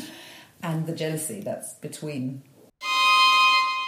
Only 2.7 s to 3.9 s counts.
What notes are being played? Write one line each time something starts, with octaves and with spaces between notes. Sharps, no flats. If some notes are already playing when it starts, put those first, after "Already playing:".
C6 D#6